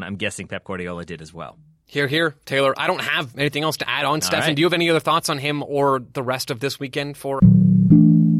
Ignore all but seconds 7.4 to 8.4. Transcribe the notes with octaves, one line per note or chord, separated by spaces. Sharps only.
A#2 D#3 F#3
E3 A3 D4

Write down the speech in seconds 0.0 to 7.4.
I'm guessing Pep Guardiola did as well. Here, here, Taylor. I don't have anything else to add on, Steffen. Right. Do you have any other thoughts on him or the rest of this weekend for